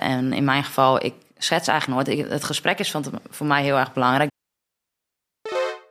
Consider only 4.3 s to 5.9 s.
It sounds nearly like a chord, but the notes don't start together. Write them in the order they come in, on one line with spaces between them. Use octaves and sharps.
A4 D#5 F#4 C5